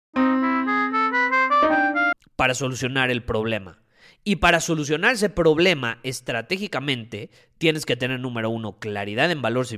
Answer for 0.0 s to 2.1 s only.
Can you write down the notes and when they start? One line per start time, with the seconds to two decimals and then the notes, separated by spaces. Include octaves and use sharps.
0.16 C4 D#4
0.42 E4
0.67 G#4
0.93 A4
1.13 B4
1.32 C5
1.51 D5
1.62 D#4
1.70 D4 G5
1.96 F5